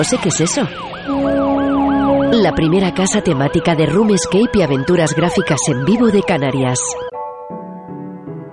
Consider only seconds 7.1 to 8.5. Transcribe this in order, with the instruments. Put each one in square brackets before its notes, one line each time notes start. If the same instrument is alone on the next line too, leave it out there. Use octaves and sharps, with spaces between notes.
[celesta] B4 D5 F#5 A5 C#6
[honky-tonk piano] F#3 A3
D3 F#3
C#3 E3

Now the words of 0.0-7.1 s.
sé qué es eso. La primera casa temática de Room Escape y aventuras gráficas en vivo de Canarias.